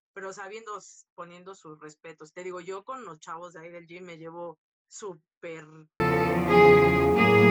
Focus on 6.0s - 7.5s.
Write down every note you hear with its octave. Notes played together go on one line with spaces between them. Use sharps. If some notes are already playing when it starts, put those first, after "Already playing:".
Already playing: E2 C#3 F3 A4
G#4
A2 F#3 A#3 G#4